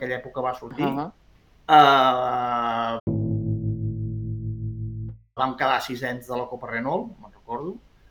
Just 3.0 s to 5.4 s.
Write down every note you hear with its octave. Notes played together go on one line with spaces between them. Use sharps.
G#1 A2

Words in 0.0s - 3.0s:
aquella època va sortir. Uh -huh. Uh,